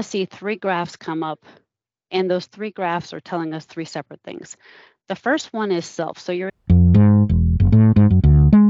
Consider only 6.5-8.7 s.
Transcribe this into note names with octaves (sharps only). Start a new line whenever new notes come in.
F2
G#2
E1
F#1
A2
G#2
F#2
D2
G#3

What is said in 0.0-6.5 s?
see three graphs come up, and those three graphs are telling us three separate things. The first one is self. So you're